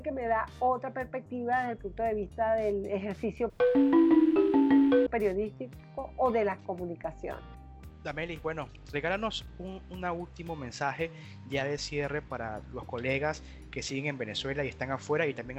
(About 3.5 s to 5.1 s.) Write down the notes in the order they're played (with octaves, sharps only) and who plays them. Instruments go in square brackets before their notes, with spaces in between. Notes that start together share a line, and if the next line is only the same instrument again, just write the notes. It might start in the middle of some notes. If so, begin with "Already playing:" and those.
[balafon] B4
C#4
E4
D#4
G4
C#4
C#4
B4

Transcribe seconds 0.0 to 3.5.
que me da otra perspectiva desde el punto de vista del ejercicio